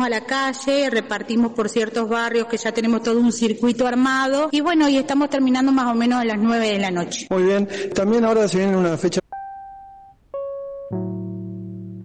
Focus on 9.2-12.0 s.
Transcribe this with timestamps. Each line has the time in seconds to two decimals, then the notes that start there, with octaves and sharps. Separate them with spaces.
9.32 G5
10.34 C#5
10.91 A2 F#3 E4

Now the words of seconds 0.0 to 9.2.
a la calle, repartimos por ciertos barrios que ya tenemos todo un circuito armado. Y bueno, y estamos terminando más o menos a las 9 de la noche. Muy bien. También ahora se viene una fecha